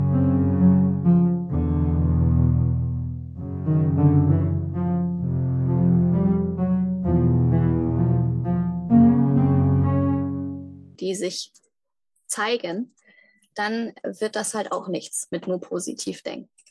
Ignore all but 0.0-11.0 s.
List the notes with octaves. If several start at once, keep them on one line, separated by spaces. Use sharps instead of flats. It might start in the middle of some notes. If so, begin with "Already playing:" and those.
Already playing: F#2 C#3
C4
F#3
F3
E2 B2 D3
F#2 C#3
D#3
D3
E3
F3
F2 C3
F3
G3
F#3
E2 B2 F3
E3
F3
F3
F#2 C#3 A#3
C4
C#4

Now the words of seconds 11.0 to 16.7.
die sich zeigen, dann wird das halt auch nichts mit nur positiv denken.